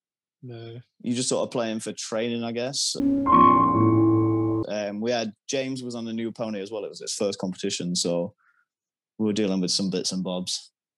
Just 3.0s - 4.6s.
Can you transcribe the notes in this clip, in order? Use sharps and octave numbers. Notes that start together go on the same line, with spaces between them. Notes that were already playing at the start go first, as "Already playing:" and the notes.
Already playing: C#4
C6
F3 C#6
A2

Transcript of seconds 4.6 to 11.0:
Um, we had James was on a new pony as well. It was his first competition, so we were dealing with some bits and bobs.